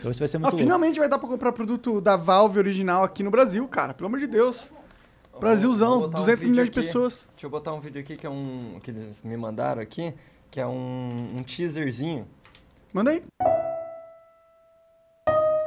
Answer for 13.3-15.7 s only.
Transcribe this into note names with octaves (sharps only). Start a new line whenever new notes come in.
F#5
E5
D#5